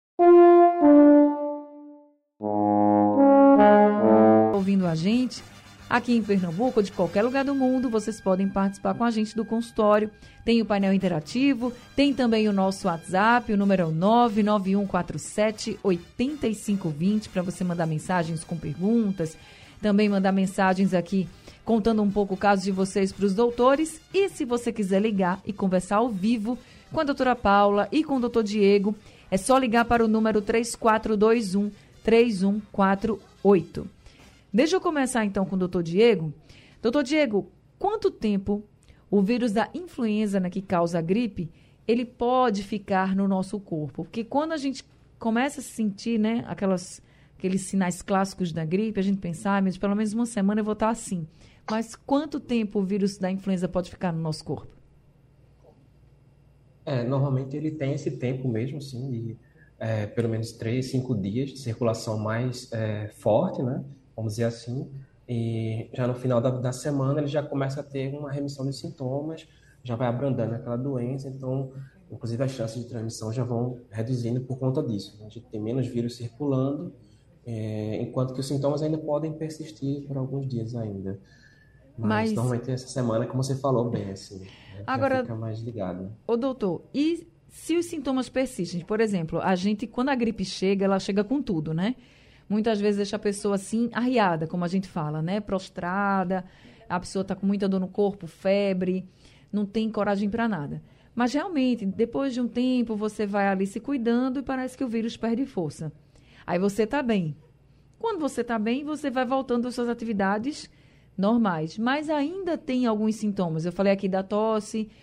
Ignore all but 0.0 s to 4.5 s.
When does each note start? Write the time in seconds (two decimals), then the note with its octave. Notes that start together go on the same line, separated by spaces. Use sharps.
0.20 F4
0.82 D4
2.43 G#2
3.16 C#4
3.57 G#3
4.00 A2